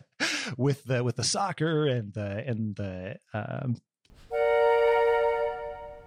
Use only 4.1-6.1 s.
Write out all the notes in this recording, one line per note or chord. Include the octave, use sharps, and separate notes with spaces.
A#4 D5 F#5 A#5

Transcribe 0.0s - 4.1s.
with the with the soccer and the and the um,